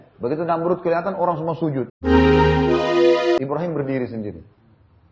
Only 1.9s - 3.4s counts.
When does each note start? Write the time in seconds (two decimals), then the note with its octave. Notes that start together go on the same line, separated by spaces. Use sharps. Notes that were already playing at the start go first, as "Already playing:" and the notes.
2.01 D#2 C4 G#4 A#4 G5 A#5
2.64 F4 B4 D#5